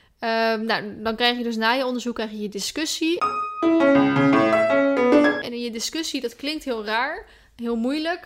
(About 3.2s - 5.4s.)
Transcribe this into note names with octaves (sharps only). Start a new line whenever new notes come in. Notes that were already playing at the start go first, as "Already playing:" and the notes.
D#6
E4
C#4
C#2
C#3
A2
E5
C#4
B3
D4
G#6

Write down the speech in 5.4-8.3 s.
En in je discussie, dat klinkt heel raar heel moeilijk.